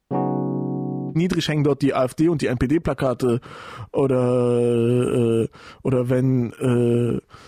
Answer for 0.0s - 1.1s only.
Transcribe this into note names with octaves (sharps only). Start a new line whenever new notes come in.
C#3 F#3 B3 C#4 D#4 F#4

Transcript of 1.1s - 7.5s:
niedrig hängen dort die AfD und die NPD-Plakate oder äh, oder wenn äh,